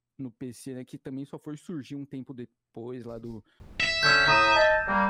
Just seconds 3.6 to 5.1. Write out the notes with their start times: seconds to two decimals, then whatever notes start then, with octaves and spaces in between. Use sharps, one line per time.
3.80 E5
4.03 D3 C#4 E6 G6
4.27 A2 A#5 D#6
4.55 D#5 A5
4.88 G3 A#3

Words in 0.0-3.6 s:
no PC, né? Que também só foi surgir um tempo depois lá do